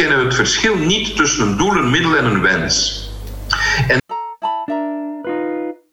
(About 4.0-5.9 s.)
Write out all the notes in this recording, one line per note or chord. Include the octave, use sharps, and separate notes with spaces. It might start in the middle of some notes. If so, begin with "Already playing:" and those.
A4 A#5
E4 A5 B5
D4 A#4 E5 A#5
D#4 F4 B4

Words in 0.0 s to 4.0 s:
kennen het verschil niet tussen een doel, een middel en een wens. En